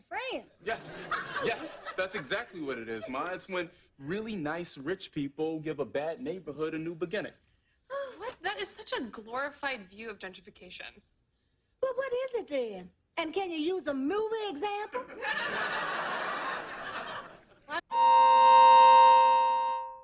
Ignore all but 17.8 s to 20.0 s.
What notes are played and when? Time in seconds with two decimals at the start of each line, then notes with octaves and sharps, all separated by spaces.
17.94 C5 A#5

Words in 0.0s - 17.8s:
friends. Yes, yes, that's exactly what it is, Ma. It's when really nice rich people give a bad neighborhood a new beginning. What? That is such a glorified view of gentrification. Well, what is it then? And can you use a movie example? I